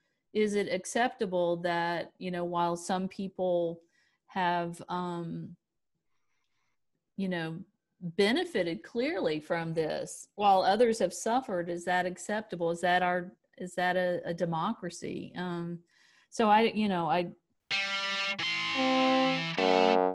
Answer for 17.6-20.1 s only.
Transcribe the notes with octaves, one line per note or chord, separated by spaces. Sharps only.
G3
E3 C6
C4
F#2 A3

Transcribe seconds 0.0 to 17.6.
is it acceptable that you know while some people have um you know benefited clearly from this while others have suffered is that acceptable is that our is that a, a democracy um so i you know i